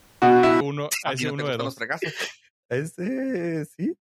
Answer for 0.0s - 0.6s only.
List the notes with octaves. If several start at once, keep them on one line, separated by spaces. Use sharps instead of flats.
B2 F#4
E4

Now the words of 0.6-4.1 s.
uno, a A ese no te uno de gustan los fregazos. Ese, sí.